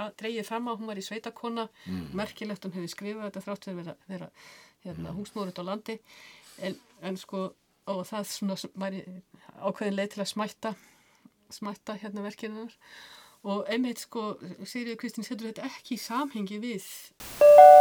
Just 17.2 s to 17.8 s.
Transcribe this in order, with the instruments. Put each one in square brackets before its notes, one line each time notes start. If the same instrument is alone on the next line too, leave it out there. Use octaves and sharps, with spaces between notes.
[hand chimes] D5
F#5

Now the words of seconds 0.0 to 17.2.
dreyið fram á, hún var í sveitakona mm. merkilegt hún hefði skrifað þetta þrátt fyrir að vera, vera hérna, mm. húsmórut á landi en, en sko og það svona var ákveðin leið til að smætta smætta hérna verkinunar og einmitt sko Sigriður Kristinn setur þetta ekki í samhengi við